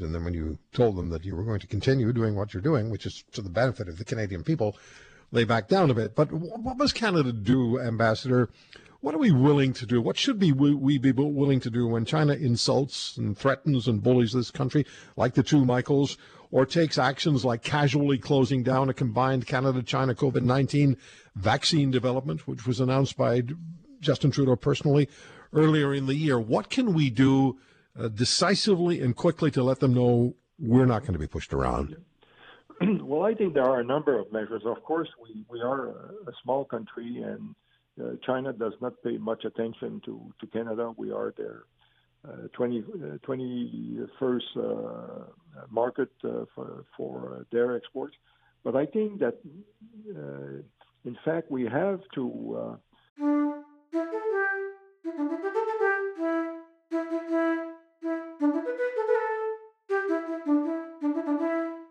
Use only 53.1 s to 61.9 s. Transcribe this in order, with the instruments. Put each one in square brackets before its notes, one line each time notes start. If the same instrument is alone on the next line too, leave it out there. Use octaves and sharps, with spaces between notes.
[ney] D4
E4
A4
G4
E4
D4
E4
G4
A4
A4
G4
E4
E4
E4
E4
E4
D4
E4
B4
B4
A4
B4
A4
G4
E4
E4
D4
E4
D4
E4
D4
E4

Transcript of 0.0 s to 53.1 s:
And then when you told them that you were going to continue doing what you're doing, which is to the benefit of the Canadian people, they backed down a bit. But what must Canada do, Ambassador? What are we willing to do? What should be we be willing to do when China insults and threatens and bullies this country, like the two Michaels, or takes actions like casually closing down a combined Canada-China COVID-19 vaccine development, which was announced by Justin Trudeau personally earlier in the year? What can we do uh, decisively and quickly to let them know we're not going to be pushed around? well, I think there are a number of measures. Of course, we, we are a, small country, and uh, China does not pay much attention to, to Canada. We are their uh, 20, uh, 21st uh, market uh, for, for uh, their exports. But I think that, uh, in fact, we have to uh,